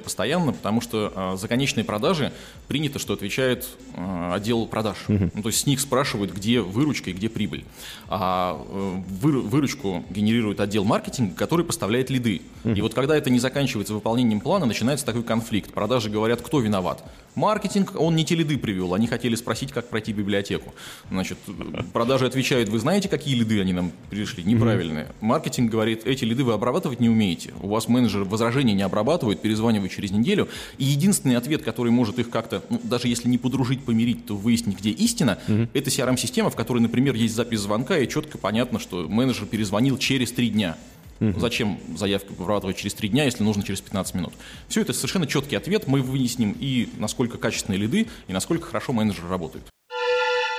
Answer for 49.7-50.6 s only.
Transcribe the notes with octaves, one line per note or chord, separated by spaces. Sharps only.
B4 A5 F6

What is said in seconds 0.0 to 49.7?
постоянно, потому что э, за конечные продажи принято, что отвечает э, отдел продаж. Ну, то есть с них спрашивают, где выручка и где прибыль. А э, выр- выручку генерирует отдел маркетинга, который поставляет лиды. И вот когда это не заканчивается выполнением плана, начинается такой конфликт. Продажи говорят, кто виноват. Маркетинг, он не те лиды привел, они хотели спросить, как пройти библиотеку. Значит, продажи отвечают, вы знаете, какие лиды они нам пришли? Неправильные. Маркетинг говорит, эти лиды вы обрабатывать не умеете. У вас менеджер возражения не обрабатывает, перезванивает через неделю. И единственный ответ, который может их как-то, ну, даже если не подружить, помирить, то выяснить, где истина, это CRM-система, в которой, например, есть запись звонка, и четко понятно, что менеджер перезвонил через три дня. Зачем заявку обрабатывать через 3 дня, если нужно через 15 минут? Все это совершенно четкий ответ. Мы выясним и насколько качественные лиды, и насколько хорошо менеджер работает.